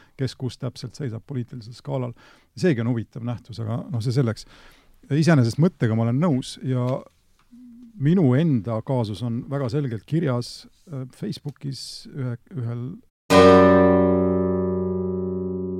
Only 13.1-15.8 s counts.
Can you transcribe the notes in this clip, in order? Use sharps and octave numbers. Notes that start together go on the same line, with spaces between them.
F#2 G3 F#4 G5